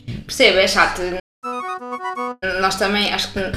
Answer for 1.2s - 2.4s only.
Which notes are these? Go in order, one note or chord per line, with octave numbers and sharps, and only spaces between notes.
B3 E6
D#6
F#4 C#6
D#6
B3
C#6
F#4
B5
B3 C#6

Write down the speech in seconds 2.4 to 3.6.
Nós também, acho que